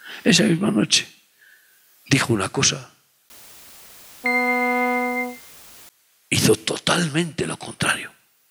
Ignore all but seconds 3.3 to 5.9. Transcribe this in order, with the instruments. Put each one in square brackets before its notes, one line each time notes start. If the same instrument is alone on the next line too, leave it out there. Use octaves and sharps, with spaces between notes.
[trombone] B3 [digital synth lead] C7